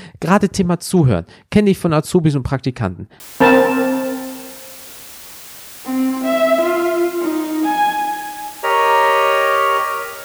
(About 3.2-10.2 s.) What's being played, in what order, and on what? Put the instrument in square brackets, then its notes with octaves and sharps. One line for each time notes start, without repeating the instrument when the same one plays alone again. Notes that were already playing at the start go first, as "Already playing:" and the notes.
[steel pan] C4 A#4 A5
[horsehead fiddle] C4
E5
F4
D#4
G#5
[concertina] G4 A#4 C#5 D#5 A#5